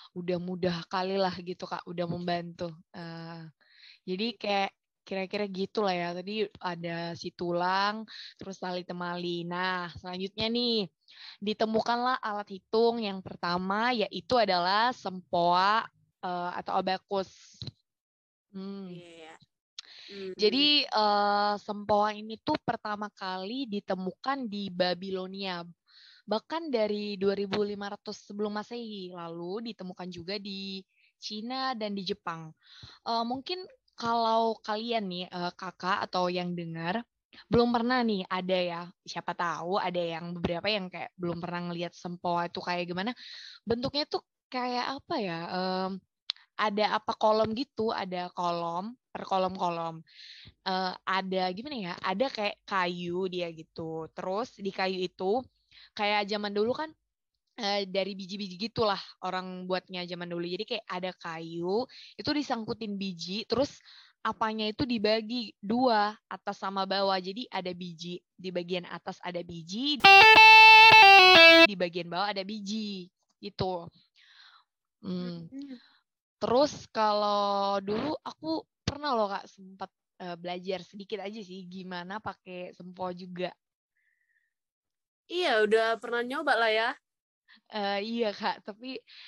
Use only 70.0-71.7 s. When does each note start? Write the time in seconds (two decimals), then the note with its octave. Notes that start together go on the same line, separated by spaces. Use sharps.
70.05 G4
70.21 A4
70.37 A4
70.92 A4
71.02 G4
71.19 F#4
71.35 E4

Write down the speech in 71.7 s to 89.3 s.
di bagian bawah ada biji gitu Hmm. Terus kalau dulu aku pernah loh Kak sempat eh, belajar sedikit aja sih gimana pakai sempo juga. Iya, udah pernah nyoba lah ya. Eh, iya Kak, tapi